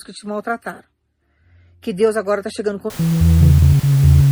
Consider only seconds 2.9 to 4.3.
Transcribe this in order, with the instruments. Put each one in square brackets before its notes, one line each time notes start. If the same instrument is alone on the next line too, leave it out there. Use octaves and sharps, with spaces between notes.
[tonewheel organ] E3
E2
C#3
C#3
C#3
E2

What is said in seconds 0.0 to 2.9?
que te maltrataram. Que Deus agora está chegando com